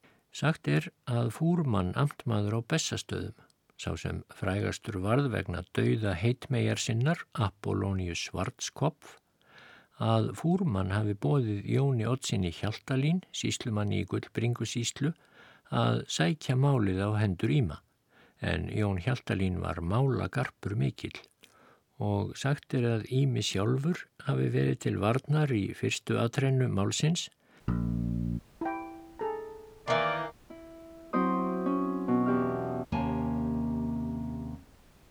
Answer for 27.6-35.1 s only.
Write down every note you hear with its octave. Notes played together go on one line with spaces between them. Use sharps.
A#1
E4 G5
G#4 A4 A#5
D#3 E3 A#3 D5
E4
F#3 C4 E4 C5 D#6
C#4
B2
E2 G4 E5 F6
D#2 C3 A#3 C#4 G#5 A5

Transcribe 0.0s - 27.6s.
Sagt er að fúrmann amtmaður á bestastöðum, sá sem frægastur varð vegna dauða heitmegar sinnar Apollonius Svartskopf, að fúrmann hafi bóðið Jóni Ottsinni Hjaltalín, síslumanni í Gullbringu síslu, að sækja málið á hendur Íma, en Jón Hjaltalín var málagarpur mikill. Og sagt er að Ími sjálfur hafi verið til varnar í fyrstu aðtrennu málsins,